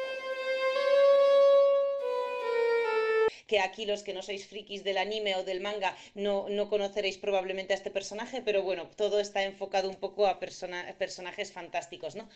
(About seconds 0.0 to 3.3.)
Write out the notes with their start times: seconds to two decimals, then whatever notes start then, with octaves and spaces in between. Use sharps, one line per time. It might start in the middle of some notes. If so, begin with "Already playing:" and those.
Already playing: C5
0.35 C5
0.76 C#5
1.17 C#5
2.01 B4
2.44 A#4
2.84 A4